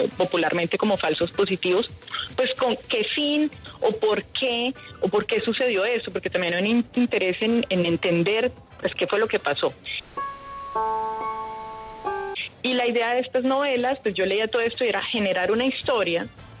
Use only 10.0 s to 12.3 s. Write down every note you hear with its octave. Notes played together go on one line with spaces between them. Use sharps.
C#5
A3
C#6
G4 G#5